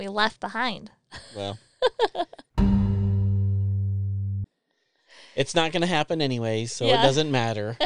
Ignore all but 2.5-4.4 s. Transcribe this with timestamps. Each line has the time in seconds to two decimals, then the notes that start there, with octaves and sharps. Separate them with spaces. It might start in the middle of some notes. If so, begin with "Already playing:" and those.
2.58 G2